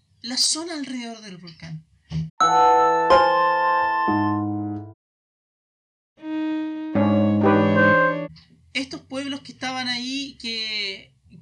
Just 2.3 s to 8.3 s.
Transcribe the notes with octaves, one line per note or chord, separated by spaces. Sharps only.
E3 A4 F#5 A5 E6
C5 G#5 C6 F6
G#2
D#4
G#2 C#4 D4 C#5
E3 D4 D#4 G4 B4 C#5
C5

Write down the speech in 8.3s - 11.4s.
Estos pueblos que estaban ahí, que,